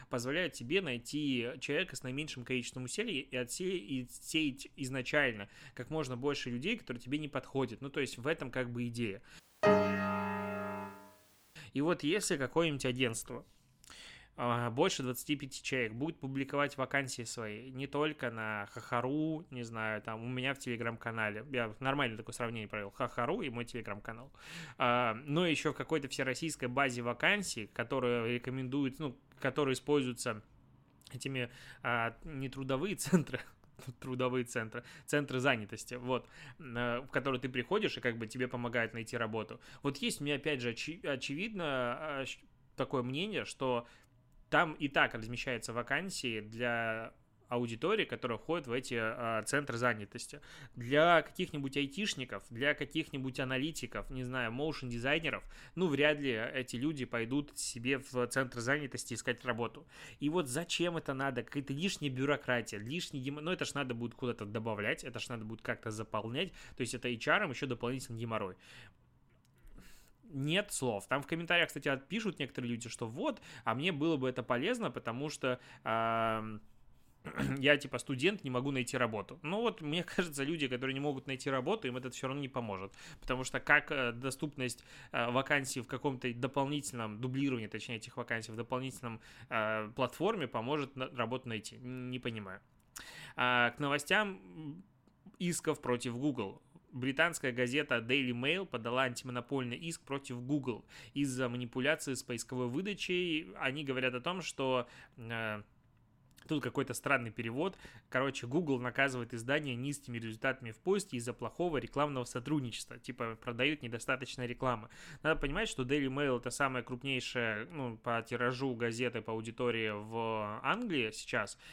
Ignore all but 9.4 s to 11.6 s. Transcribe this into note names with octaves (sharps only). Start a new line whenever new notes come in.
G2 G#4 D#5